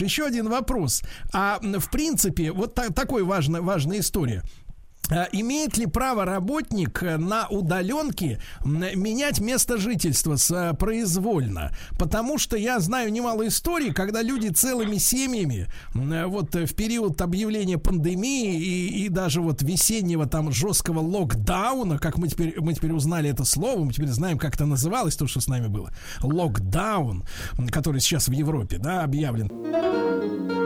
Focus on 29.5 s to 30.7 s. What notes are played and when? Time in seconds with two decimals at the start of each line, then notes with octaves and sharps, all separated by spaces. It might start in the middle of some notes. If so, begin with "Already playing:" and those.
Already playing: A#2
29.64 D#4
29.73 E4
29.82 F#4
29.91 G#2 A#4
30.06 F#2
30.16 F#2
30.20 G#2 G#4
30.35 F#2
30.49 A#4